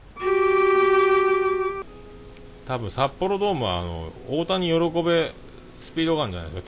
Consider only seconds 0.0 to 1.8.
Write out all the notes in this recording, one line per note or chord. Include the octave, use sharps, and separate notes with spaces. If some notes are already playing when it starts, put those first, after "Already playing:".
F#4 G4 D6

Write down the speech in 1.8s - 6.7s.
多分札幌ドームはあの大谷喜べスピードガンじゃないですか。